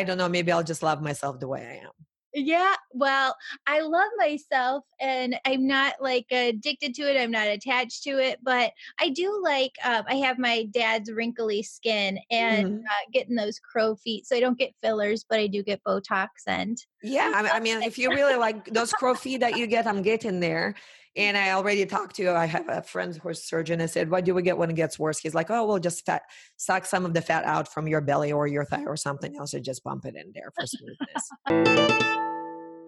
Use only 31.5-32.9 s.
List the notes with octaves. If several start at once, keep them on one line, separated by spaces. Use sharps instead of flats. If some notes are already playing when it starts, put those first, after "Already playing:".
Already playing: A2 E3
A4
D5
A4
A4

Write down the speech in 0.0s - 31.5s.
don't know. Maybe I'll just love myself the way I am. Yeah, well, I love myself and I'm not like addicted to it. I'm not attached to it, but I do like, um, I have my dad's wrinkly skin and mm-hmm. uh, getting those crow feet. So I don't get fillers, but I do get Botox and. Yeah, I mean, if you really like those crow feet that you get, I'm getting there. And I already talked to, I have a friend who's a surgeon. I said, what do we get when it gets worse? He's like, oh, we'll just fat, suck some of the fat out from your belly or your thigh or something else and just bump it in there for smoothness.